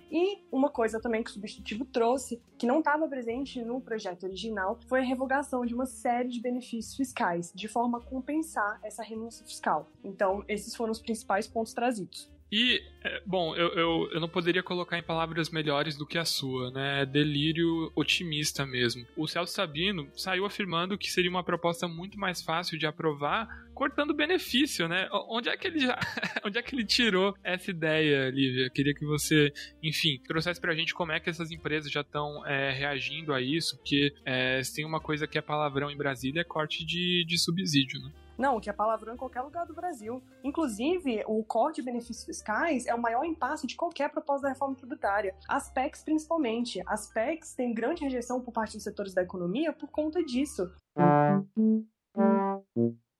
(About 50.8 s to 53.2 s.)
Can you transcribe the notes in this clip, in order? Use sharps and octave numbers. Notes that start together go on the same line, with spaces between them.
D3 F3
G3
A3
G3 A3
A#2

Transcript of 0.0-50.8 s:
E uma coisa também que o substitutivo trouxe, que não estava presente no projeto original, foi a revogação de uma série de benefícios fiscais, de forma a compensar essa renúncia fiscal. Então, esses foram os principais pontos trazidos. E, é, bom, eu, eu, eu não poderia colocar em palavras melhores do que a sua, né? É delírio otimista mesmo. O Celso Sabino saiu afirmando que seria uma proposta muito mais fácil de aprovar, cortando benefício, né? Onde é que ele já. onde é que ele tirou essa ideia, Lívia? Queria que você, enfim, trouxesse pra gente como é que essas empresas já estão é, reagindo a isso, porque é, se tem uma coisa que é palavrão em Brasília, é corte de, de subsídio, né? Não, que é palavrão em qualquer lugar do Brasil. Inclusive, o corte de benefícios fiscais é o maior impasse de qualquer proposta da reforma tributária. As PECs, principalmente. As PECs têm grande rejeição por parte dos setores da economia por conta disso.